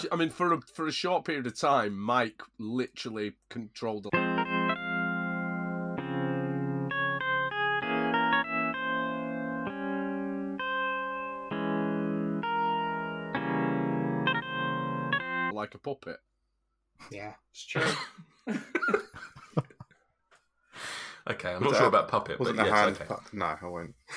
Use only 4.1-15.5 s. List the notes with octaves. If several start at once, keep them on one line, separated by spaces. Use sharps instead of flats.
F3 G#3 C4 C5
A#4
C5
E5
F5
C#3 F3 C4
C#5
C5
G#4
E3 A#3 C#4 G#4
A#4
C#5
E5
C5
G3 C#4
C5
E3 G#3 C#4
A#4
C#3 E3 G3 A#3 C#4
C5
A#4
C5
C#5
F3 C4 C5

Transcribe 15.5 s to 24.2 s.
like a puppet. Yeah. It's true. Okay, I'm Was not sure about puppet, Wasn't a yes, hand. okay. pu- No, I won't.